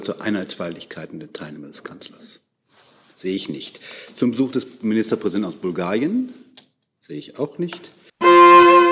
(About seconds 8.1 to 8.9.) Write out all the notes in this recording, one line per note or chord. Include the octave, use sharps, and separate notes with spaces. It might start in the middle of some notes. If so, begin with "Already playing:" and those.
F4 C5